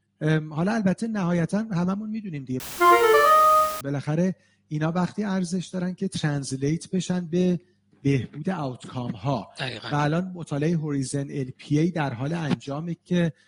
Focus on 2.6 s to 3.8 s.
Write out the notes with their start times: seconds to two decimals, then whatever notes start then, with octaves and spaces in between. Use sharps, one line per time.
2.81 F4
2.92 A#4
3.03 A4
3.14 D5
3.25 D#5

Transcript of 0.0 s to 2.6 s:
حالا البته نهایتا هممون می‌دونیم دیگه.